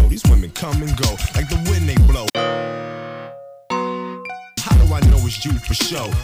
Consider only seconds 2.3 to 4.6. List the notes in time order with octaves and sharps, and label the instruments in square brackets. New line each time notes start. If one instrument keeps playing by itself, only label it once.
[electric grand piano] A#2 D#3 B4 [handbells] C#5 F5 D#6
[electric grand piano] F#3 B3 A#5 [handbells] B4 C6
[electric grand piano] F#5 D7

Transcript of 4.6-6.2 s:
How do I know it's you for sure?